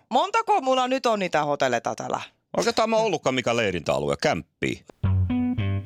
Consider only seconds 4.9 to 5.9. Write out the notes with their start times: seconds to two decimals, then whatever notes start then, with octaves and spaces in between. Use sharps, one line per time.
5.03 F#2
5.30 B3
5.58 G2